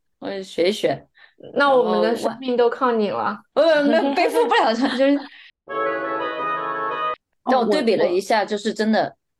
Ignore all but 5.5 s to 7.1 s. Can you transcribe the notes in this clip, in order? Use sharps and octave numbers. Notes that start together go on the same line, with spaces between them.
D#2 C#3 E3 A4 C#5
G#4 B4
A4 C#5
B4 D#5
D#2 C#3 E3 B4 D#5
A4 C#5
A4 C#5
B4 D#5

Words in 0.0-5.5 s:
我也学一学。那我们的生命都靠你了。呃，没背负不了， 就是